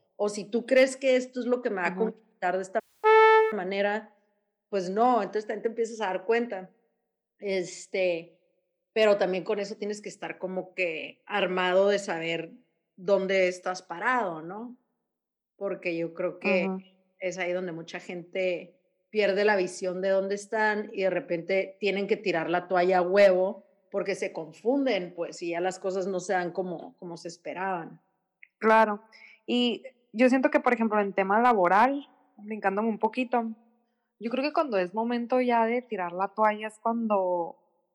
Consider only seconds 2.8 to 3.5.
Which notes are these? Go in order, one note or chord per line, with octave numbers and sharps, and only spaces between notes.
A4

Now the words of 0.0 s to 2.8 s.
O, si tú crees que esto es lo que me va a conquistar de esta